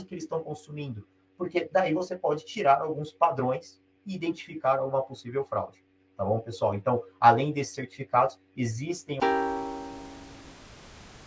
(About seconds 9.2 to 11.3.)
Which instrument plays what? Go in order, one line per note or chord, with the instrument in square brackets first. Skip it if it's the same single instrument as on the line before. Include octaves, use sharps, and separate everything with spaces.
[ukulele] C#4 E4 G4 A#4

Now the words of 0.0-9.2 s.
que eles estão consumindo, porque daí você pode tirar alguns padrões e identificar alguma possível fraude. Tá bom, pessoal? Então, além desses certificados, existem